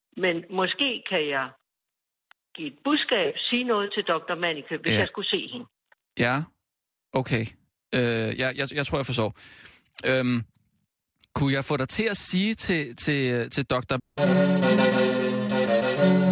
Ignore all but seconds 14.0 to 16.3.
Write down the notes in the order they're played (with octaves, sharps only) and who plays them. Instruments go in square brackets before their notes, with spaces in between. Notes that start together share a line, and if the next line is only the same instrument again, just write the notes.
[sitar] C#3 [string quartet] F#3
[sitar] B2
C#3
[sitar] B2 [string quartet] G#3
[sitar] B2
B2
[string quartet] G#3
[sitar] B2
A2
B2
[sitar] C#3 [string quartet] F#3